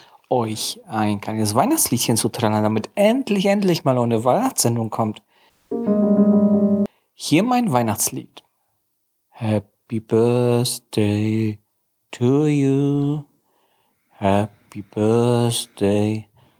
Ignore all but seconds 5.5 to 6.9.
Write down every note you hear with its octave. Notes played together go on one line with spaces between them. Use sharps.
A#3
G#3
G3
G#3
G3
G3